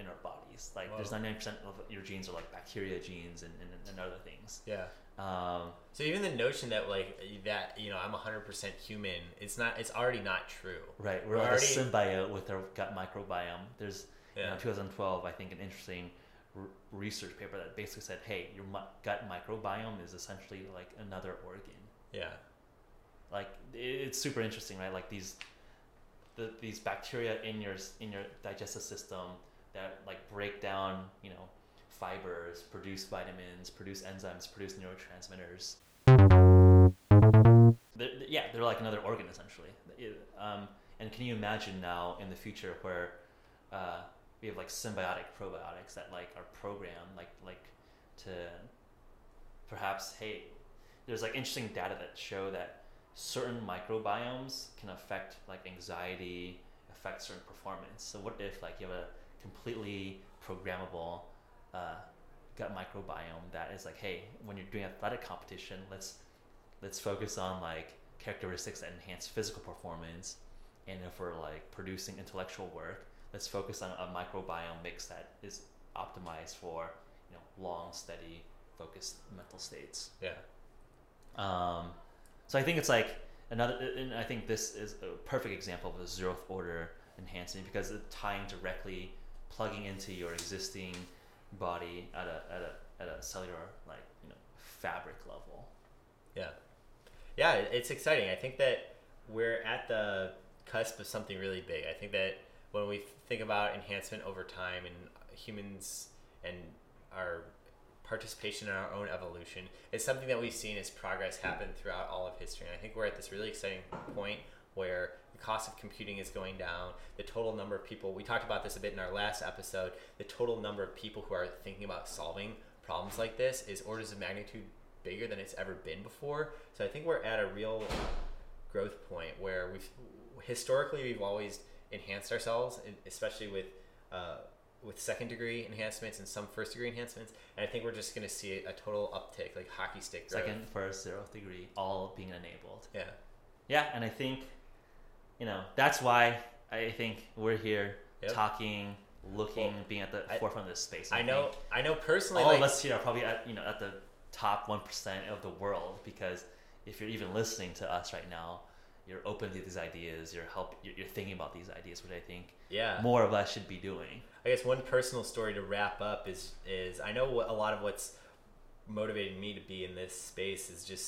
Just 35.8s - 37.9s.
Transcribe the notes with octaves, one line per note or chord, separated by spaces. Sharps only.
C3
G2
F#2
G#2
A2
A2
A#2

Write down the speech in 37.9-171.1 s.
They're, yeah, they're like another organ essentially. Um, and can you imagine now in the future where uh, we have like symbiotic probiotics that like are programmed like like to perhaps hey, there's like interesting data that show that certain microbiomes can affect like anxiety, affect certain performance. So what if like you have a completely programmable uh, gut microbiome that is like, hey, when you're doing athletic competition, let's let's focus on like characteristics that enhance physical performance, and if we're like producing intellectual work, let's focus on a microbiome mix that is optimized for you know long, steady, focused mental states. Yeah. Um, so I think it's like another, and I think this is a perfect example of a zeroth order enhancement because it's tying directly, plugging into your existing body at a at a at a cellular like you know fabric level. Yeah. Yeah, it's exciting. I think that we're at the cusp of something really big. I think that when we think about enhancement over time and humans and our participation in our own evolution, it's something that we've seen as progress happen throughout all of history. And I think we're at this really exciting point where the cost of computing is going down, the total number of people, we talked about this a bit in our last episode, the total number of people who are thinking about solving problems like this is orders of magnitude bigger than it's ever been before. So I think we're at a real growth point where we've historically we've always enhanced ourselves, especially with uh, with second degree enhancements and some first degree enhancements. And I think we're just going to see a total uptick, like hockey stick growth. Second, first, zeroth degree, all being enabled. Yeah. Yeah, and I think, you know, that's why I think we're here Yep. talking, looking, Well, being at the I- forefront of this space. I think know. I know personally. all like, of us here are probably at you know at the top one percent of the world because if you're even listening to us right now, you're open to these ideas. You're help. You're, you're thinking about these ideas, which I think Yeah. more of us should be doing. I guess one personal story to wrap up is is I know what, a lot of what's motivated me to be in this space is just